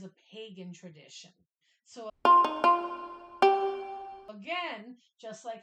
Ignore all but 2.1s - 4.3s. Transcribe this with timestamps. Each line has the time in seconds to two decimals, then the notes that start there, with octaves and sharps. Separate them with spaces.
2.25 F4
2.44 D#4
2.64 F4
3.42 G4